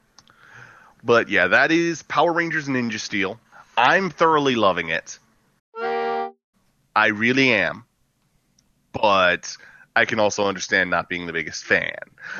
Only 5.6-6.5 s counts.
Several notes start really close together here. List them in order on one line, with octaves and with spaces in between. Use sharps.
A#4 A#3 G4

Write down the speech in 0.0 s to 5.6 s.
But yeah, that is Power Rangers Ninja Steel. I'm thoroughly loving it.